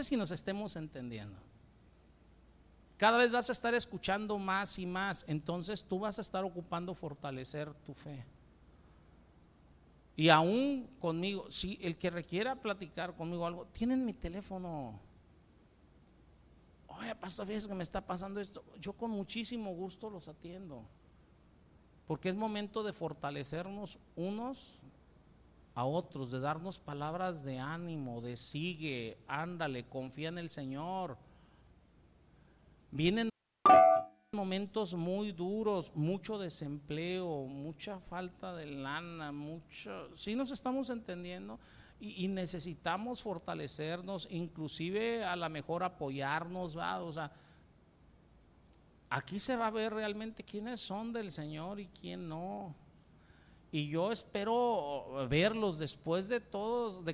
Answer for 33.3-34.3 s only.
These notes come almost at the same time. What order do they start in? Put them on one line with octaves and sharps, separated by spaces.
D6 F#5 E5